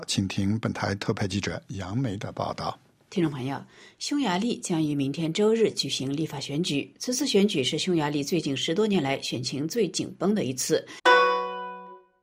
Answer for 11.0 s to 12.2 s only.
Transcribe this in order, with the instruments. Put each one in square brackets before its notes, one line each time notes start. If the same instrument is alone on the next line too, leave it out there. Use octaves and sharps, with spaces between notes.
[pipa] F#3 F#4 B4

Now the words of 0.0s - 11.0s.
请听本台特派记者杨梅的报道。听众朋友，匈牙利将于明天周日举行立法选举。此次选举是匈牙利最近十多年来选情最紧绷的一次。